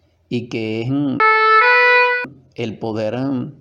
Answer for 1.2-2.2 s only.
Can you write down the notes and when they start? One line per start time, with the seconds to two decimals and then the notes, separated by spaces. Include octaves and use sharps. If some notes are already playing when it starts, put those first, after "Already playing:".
Already playing: A4
1.61 B4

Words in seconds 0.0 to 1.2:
y que es